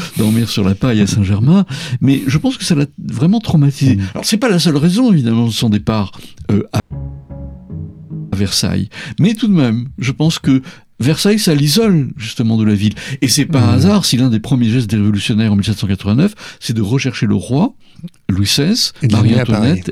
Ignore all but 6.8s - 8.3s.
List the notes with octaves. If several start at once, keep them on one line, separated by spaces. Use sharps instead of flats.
C#2 C#3 F#3 C#4
C#2 C#3 F#3 C#4
F#2 D#3 G#3
D#3 G#3